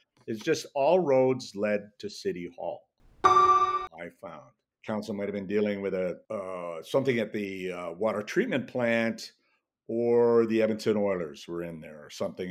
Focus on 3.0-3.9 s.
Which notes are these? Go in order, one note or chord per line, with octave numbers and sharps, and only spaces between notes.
F#4 D6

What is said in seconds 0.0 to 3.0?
It's just all roads led to City Hall.